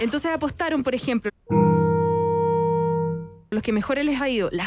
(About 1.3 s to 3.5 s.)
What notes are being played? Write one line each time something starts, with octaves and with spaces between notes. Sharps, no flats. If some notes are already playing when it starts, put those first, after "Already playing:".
A#1 G2 E3 A#4